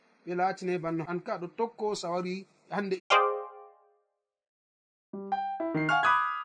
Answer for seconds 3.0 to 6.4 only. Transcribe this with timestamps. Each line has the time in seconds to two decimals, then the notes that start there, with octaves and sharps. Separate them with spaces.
3.10 G#4 C5 D5 D#5 F5 G5
5.13 G3
5.32 G5
5.60 E4
5.74 D#3 C7
5.89 F5 F#5 G#5 C#6 F6
6.03 B5 D6 D#6 F#6 G#6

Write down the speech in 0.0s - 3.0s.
ɓe laatine banno. An ka ɗo tokko sawari hande